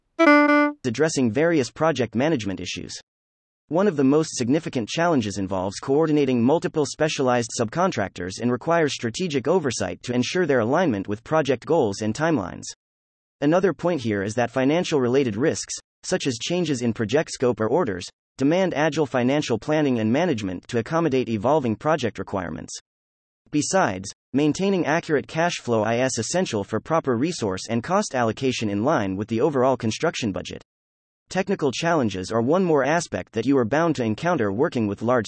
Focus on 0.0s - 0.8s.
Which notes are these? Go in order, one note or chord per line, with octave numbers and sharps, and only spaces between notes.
E4
D4
D4